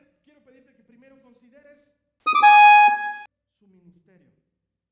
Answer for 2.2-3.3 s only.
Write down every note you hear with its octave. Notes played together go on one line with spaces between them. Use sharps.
D#6
D6
G#5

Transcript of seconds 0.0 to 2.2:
quiero pedirte que primero consideres